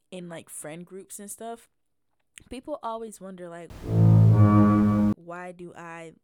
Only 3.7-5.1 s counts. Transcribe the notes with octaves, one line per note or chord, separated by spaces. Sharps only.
A1
G#2